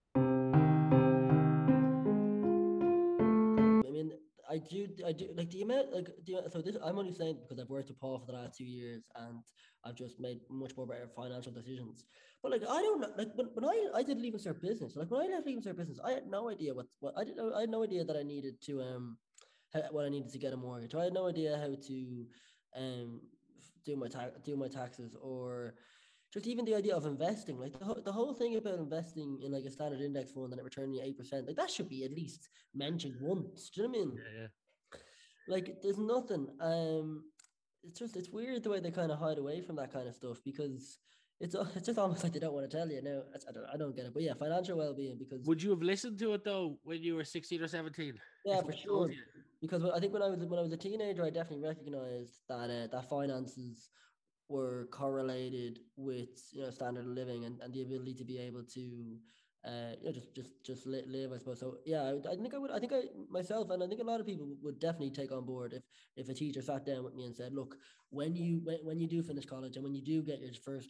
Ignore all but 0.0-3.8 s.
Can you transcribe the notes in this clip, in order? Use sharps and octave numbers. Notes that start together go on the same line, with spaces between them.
C3
D#3
C3
D#3
C4
G#3
F4
F4
A3
A3